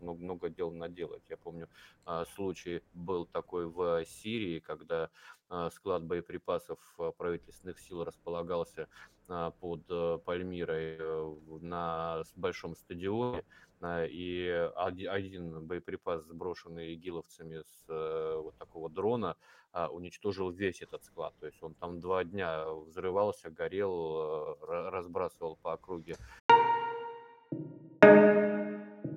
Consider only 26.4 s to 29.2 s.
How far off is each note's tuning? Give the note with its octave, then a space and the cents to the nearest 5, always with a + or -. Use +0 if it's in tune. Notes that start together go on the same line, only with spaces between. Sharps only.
A#4 +0 A#5 +0
G#3 +0 D#4 -30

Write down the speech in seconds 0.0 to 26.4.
много, много дел наделать. Я помню, э, случай был такой в Сирии, когда э, склад боеприпасов правительственных сил располагался э, под э, Пальмирой на на большом стадионе, и один боеприпас, сброшенный игиловцами с э, вот такого дрона, а, уничтожил весь этот склад. То есть он там два дня взрывался, горел, э, разбрасывал по округе